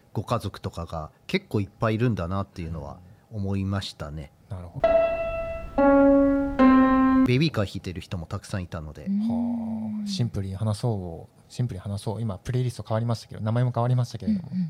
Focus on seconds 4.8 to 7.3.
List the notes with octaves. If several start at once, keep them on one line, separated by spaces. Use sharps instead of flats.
E5
C#4
C4